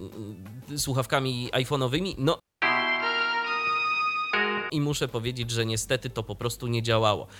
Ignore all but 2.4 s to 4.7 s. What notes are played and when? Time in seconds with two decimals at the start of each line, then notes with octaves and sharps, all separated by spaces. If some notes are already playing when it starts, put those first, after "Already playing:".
2.62 B2 E4 G4 C6
3.02 A#4 F6
3.46 D#6
4.33 G#3 F#4 A#4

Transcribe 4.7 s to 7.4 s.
i muszę powiedzieć, że niestety to po prostu nie działało.